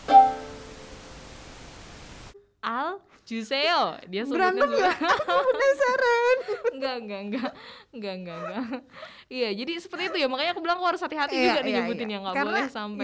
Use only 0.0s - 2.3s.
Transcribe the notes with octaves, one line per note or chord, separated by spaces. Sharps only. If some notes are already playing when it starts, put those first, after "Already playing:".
C4 D4 A4 F5 G5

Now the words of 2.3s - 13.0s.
al juseyo. Dia Berantem sebutnya gak? Aku penasaran. enggak, enggak, enggak, enggak, enggak, enggak. Iya, jadi seperti itu ya. Makanya aku bilang aku harus hati-hati Iya, juga iya, nyebutin iya. yang nggak boleh sampai.